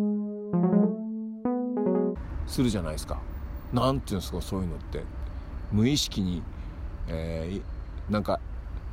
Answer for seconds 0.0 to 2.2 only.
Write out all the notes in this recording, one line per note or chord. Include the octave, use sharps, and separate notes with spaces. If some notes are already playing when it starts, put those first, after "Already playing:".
Already playing: G#3
F3
F#3
G#3
A3
B3
G#3
F#3
G#3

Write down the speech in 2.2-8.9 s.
するじゃないですか。なんていうんですかそういうのって無意識に、えー、なんか